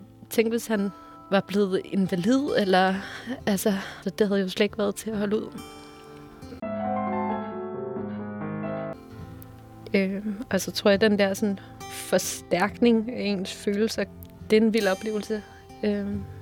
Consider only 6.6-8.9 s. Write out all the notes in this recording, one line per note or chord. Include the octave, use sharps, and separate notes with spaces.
G#2 E5
F#5
C4
C6
F#3 C6
A5
A3 G#5
F#3
C3
G#2
G#3
D#3
C4 E5